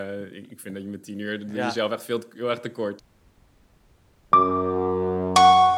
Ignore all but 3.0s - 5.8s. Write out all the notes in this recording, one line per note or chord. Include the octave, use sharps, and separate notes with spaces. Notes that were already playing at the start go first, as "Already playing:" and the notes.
F#2 D6
F#5 C#6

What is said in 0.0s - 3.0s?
eh, ik, ik vind dat je met 10 uur doe je Ja. jezelf echt veel te, heel erg tekort.